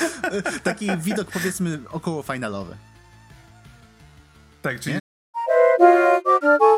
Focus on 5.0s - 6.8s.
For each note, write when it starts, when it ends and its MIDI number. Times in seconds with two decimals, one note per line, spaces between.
5.35 5.47 82
5.48 5.74 71
5.48 5.74 72
5.48 5.74 75
5.48 5.74 76
5.78 6.15 65
5.78 6.15 66
5.78 6.15 73
5.78 6.15 75
6.25 6.35 66
6.25 6.35 72
6.25 6.35 75
6.25 6.35 86
6.41 6.55 62
6.41 6.55 74
6.41 6.55 89
6.60 6.73 64
6.60 6.73 69
6.60 6.73 80
6.60 6.73 85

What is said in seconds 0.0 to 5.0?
E, taki widok powiedzmy około finalowy. Tak, czyli nie?